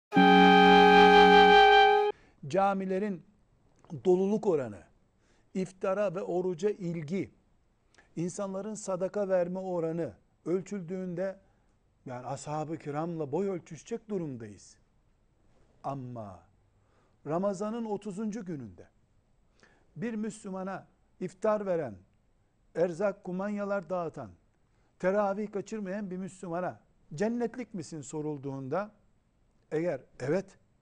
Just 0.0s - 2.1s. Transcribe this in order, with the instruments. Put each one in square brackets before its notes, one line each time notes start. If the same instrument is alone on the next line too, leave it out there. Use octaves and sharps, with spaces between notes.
[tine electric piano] F#3 C#4 [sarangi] G#4 [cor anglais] G5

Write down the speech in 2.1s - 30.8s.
Camilerin doluluk oranı, iftara ve oruca ilgi, insanların sadaka verme oranı ölçüldüğünde yani ashab-ı kiramla boy ölçüşecek durumdayız. Ama Ramazan'ın 30. gününde bir Müslümana iftar veren, erzak kumanyalar dağıtan, teravih kaçırmayan bir Müslümana cennetlik misin sorulduğunda eğer evet